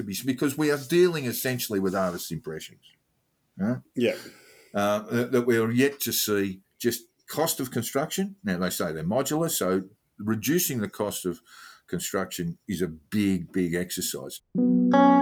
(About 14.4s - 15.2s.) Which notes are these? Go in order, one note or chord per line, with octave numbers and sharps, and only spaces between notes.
F#3 B3
C#4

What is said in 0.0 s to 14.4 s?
be because we are dealing essentially with artist impressions. Right? Yeah. Uh, that we're yet to see just cost of construction. Now, they say they're modular, so reducing the cost of construction is a big, big exercise.